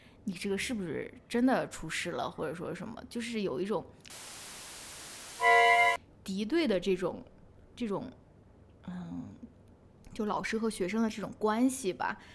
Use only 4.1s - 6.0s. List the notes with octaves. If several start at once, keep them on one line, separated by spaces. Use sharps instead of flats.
A#4 C#5 F5 B5 C6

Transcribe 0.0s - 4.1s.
你这个是不是真的出事了，或者说什么，就是有一种